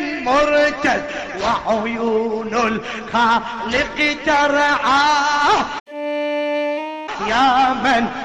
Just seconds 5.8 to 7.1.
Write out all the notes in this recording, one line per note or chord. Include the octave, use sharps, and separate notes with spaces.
D4
D#4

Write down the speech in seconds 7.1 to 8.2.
يا من